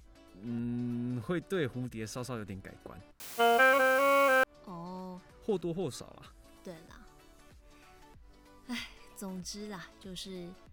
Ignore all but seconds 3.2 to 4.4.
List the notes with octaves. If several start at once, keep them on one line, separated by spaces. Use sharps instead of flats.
A#3
C4
C#4
C4
C#4
C4